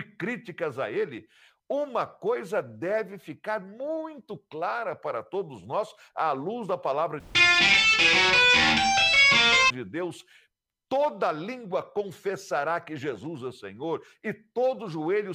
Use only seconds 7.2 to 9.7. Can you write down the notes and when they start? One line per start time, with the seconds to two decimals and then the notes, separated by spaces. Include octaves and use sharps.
7.36 F4
7.62 G3
7.73 A4
8.00 E3
8.14 F#3
8.33 B4
8.54 D#2
8.78 G5
8.98 E5
9.13 C#5
9.32 A#3
9.52 C5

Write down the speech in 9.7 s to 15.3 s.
de Deus. Toda língua confessará que Jesus é Senhor, e todo joelho